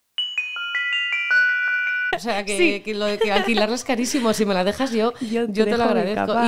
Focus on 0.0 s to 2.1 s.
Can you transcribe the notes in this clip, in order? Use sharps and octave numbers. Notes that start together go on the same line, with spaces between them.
F#7
D#7
F6
B6
F7
D7
F#6
B6
F#6
D7